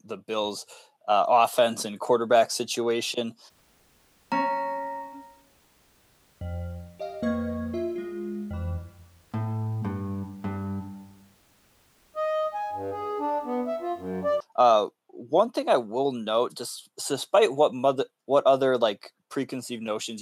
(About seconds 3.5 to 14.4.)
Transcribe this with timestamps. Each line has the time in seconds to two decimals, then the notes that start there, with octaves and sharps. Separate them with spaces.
4.32 C#4 A#5
6.41 F2
6.99 G4 D#5 F5
7.22 F2 A#3 B4 D#5 C#6 G#6
7.74 F4 E5
7.96 G#3 F4
8.51 F2 E3
9.34 A2
9.84 G2
10.44 G2
12.16 D#5
12.54 G#5
12.71 G2
12.91 G#4
13.19 D4
13.45 B3
13.67 E5
13.81 F4
13.96 F#2
14.24 D5